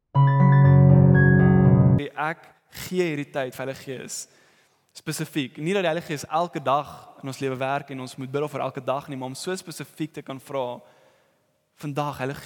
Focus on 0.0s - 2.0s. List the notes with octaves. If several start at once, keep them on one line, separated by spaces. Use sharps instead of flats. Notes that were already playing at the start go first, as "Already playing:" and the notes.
C#3 B5
A6
F#3 B6
A6
F#2 A6
G#1
F#3 G#6
C#2
B2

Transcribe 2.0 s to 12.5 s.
ek gee hierdie tyd vir Heilige Gees spesifiek. Nie dat die Heilige Gees elke dag in ons lewe werk en ons moet bid vir elke dag nie, maar om so spesifiek te kan vra vandag Heilige